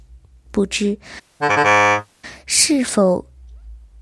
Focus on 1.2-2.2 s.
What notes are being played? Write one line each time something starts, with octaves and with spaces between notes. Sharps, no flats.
D3
G#2
D3
G#2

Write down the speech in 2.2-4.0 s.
是否